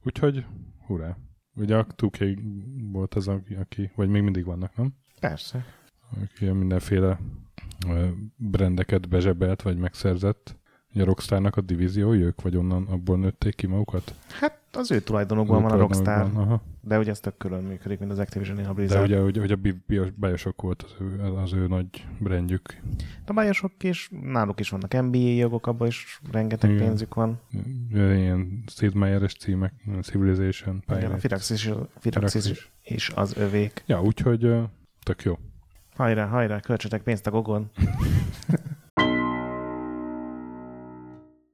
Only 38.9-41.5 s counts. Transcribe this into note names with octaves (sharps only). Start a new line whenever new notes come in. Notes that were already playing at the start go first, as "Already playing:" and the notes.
B1 C6 B6 G7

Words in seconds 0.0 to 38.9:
Úgyhogy, hurrá. Ugye a 2K volt az, aki, aki, vagy még mindig vannak, nem? Persze. Aki mindenféle brendeket bezsebelt, vagy megszerzett. A Rockstarnak a divízió, ők vagy onnan abból nőtték ki magukat? Hát az ő tulajdonokban van a Rockstar, Aha. de ugye ez tök külön működik, mint az Activision a De Blizzard. ugye, ugye, ugye a Bi- Bi- Bioshock volt az ő, az ő nagy brandjük. A Bioshock és náluk is vannak NBA jogok, abban is rengeteg Igen. pénzük van. Ilyen Sid Meier-es címek, Civilization, Igen, a Pirates. Firaxis is, Firaxis Firaxis. is az övék. Ja, úgyhogy tök jó. Hajrá, hajrá, költsetek pénzt a gogon.